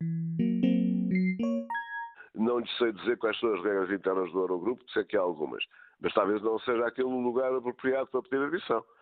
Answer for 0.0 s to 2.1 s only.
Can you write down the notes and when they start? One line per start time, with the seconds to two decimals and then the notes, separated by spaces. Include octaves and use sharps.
0.01 E3
0.39 F#3 A#3
0.63 F#3 A#3 C4
1.11 F#3 C7
1.39 A#3 C#5
1.70 A#5 G#6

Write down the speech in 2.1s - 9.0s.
não lhe sei dizer quais são as regras internas do Eurogrupo, sei que há algumas, mas talvez não seja aquele lugar apropriado para pedir admissão.